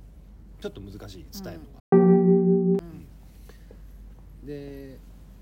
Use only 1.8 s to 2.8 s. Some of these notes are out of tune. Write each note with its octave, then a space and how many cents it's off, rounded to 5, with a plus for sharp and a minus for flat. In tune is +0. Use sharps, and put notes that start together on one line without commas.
F3 +40 A#3 +20 G4 -10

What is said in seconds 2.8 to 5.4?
うんうん。うん。で